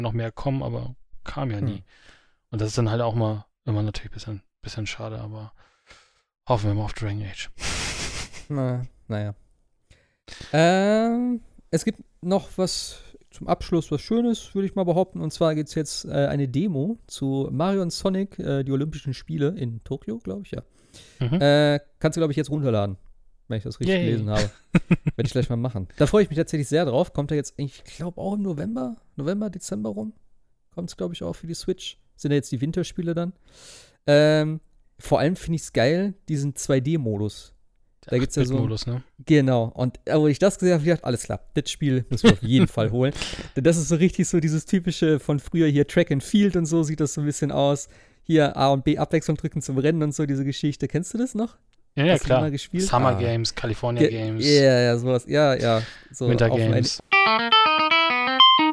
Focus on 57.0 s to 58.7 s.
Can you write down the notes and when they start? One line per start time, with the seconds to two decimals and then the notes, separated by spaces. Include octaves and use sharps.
57.13 G4
57.26 A3
57.39 A#3
57.52 A4
57.66 D#4
57.79 D#4
57.91 E4
58.10 B3
58.27 C4
58.40 C6
58.59 D#4